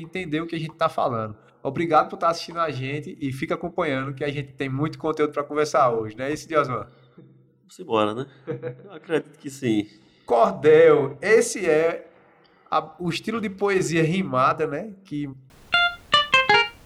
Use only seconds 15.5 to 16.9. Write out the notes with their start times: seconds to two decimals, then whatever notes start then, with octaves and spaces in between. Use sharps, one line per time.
15.74 F5
16.14 D5
16.34 C5
16.49 G#4
16.54 A#4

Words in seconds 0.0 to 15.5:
entender o que a gente está falando. Obrigado por estar tá assistindo a gente e fica acompanhando que a gente tem muito conteúdo para conversar hoje, né? Esse Diosman. Vamos embora, né? Eu acredito que sim. Cordel, esse é a, o estilo de poesia rimada, né? Que